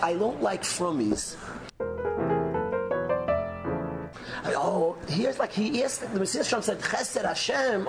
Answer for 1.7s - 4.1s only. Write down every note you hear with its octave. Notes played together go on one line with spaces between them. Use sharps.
E1 A#4 C5
B4
G#4 A#4
E2 C3 E3 A3
G#4 A#4
F#1 A4 B4
A#4 C5
E2 B2 F#3 B4 C#5
C5 D5
F1 D5 E5
E2 C#3 F3 A3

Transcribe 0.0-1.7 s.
I don't like frummies.